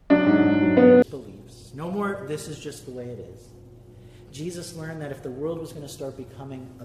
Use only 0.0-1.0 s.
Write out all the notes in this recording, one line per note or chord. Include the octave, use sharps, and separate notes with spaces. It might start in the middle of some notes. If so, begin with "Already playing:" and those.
F#3 D4
G#2
G#2
F#3
B3